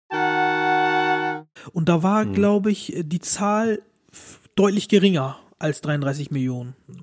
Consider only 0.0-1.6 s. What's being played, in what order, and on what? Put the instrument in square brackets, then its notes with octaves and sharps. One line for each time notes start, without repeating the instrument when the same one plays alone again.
[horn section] D#3 F#4 F#5 A5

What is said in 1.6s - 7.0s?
und da war, Hm. glaube ich, die Zahl deutlich geringer als 33 Millionen.